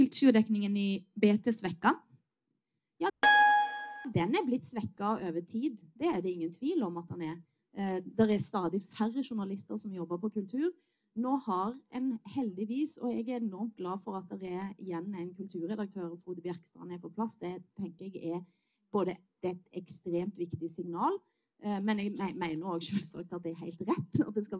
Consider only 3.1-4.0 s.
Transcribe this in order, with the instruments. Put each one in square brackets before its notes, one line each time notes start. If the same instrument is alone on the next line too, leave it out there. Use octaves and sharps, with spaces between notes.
[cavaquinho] G#5